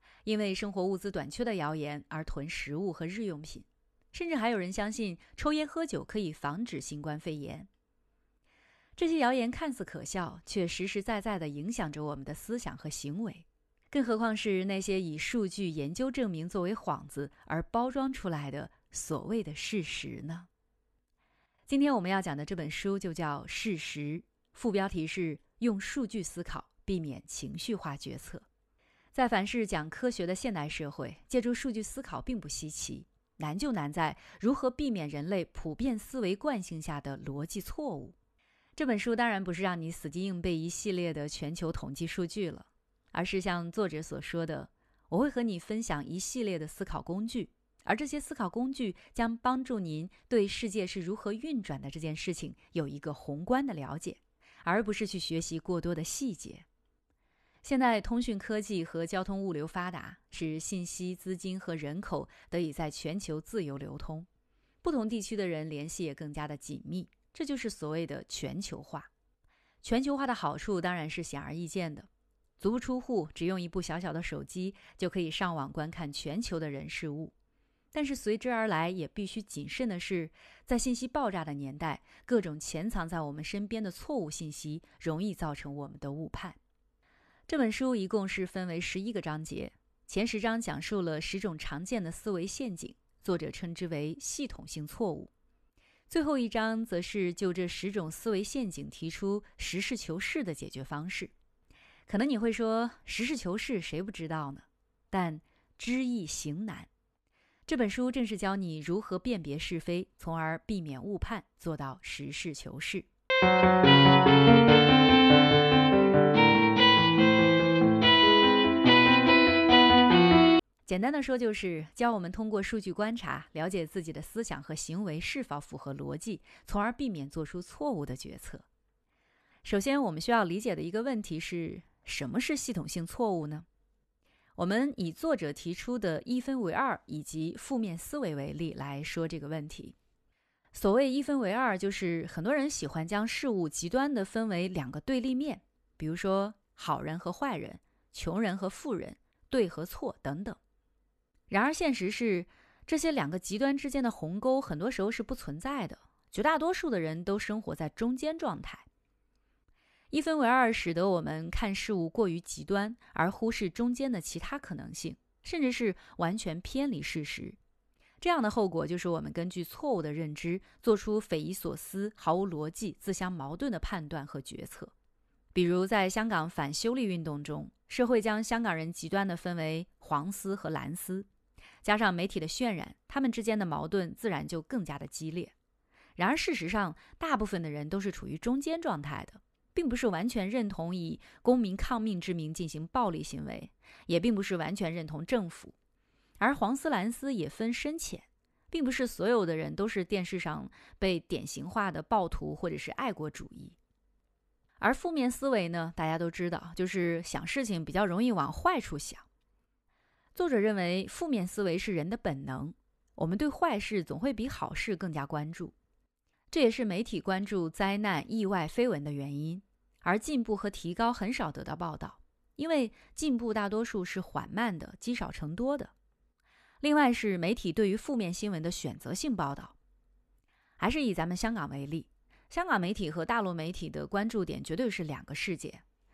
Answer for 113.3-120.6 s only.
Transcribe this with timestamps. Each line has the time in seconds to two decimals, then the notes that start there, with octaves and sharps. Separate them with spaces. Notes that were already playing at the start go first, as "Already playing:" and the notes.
Already playing: C5
113.42 F#3
113.63 F#3
113.83 C#3 B4
114.05 F#3
114.26 C#3 A4
114.47 A#3
114.68 D3 A4
114.89 C4
115.09 C4
115.30 D3
115.51 D3
115.72 C4
115.92 G3
116.14 D3
116.34 A2 A#4
116.55 A2
116.76 A2 B4
116.97 E3
117.18 A2 C5
117.39 E3
117.60 E3
117.81 A2
118.02 E4 B4
118.23 G#3
118.43 C4
118.64 E4
118.84 B2 B4
119.06 C4
119.26 E4 B4
119.47 E4
119.69 B3 B4
119.90 B3
120.10 F3 F#4
120.31 E4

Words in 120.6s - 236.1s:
简单的说，就是教我们通过数据观察，了解自己的思想和行为是否符合逻辑，从而避免做出错误的决策。首先，我们需要理解的一个问题是什么是系统性错误呢？我们以作者提出的一分为二以及负面思维为例来说这个问题。所谓一分为二，就是很多人喜欢将事物极端的分为两个对立面，比如说好人和坏人、穷人和富人、对和错等等。然而，现实是，这些两个极端之间的鸿沟很多时候是不存在的。绝大多数的人都生活在中间状态。一分为二，使得我们看事物过于极端，而忽视中间的其他可能性，甚至是完全偏离事实。这样的后果就是我们根据错误的认知，做出匪夷所思、毫无逻辑、自相矛盾的判断和决策。比如，在香港反修例运动中，社会将香港人极端地分为黄丝和蓝丝。加上媒体的渲染，他们之间的矛盾自然就更加的激烈。然而，事实上，大部分的人都是处于中间状态的，并不是完全认同以公民抗命之名进行暴力行为，也并不是完全认同政府。而黄丝蓝丝也分深浅，并不是所有的人都是电视上被典型化的暴徒或者是爱国主义。而负面思维呢，大家都知道，就是想事情比较容易往坏处想。作者认为，负面思维是人的本能。我们对坏事总会比好事更加关注，这也是媒体关注灾难、意外、绯闻的原因。而进步和提高很少得到报道，因为进步大多数是缓慢的、积少成多的。另外是媒体对于负面新闻的选择性报道。还是以咱们香港为例，香港媒体和大陆媒体的关注点绝对是两个世界。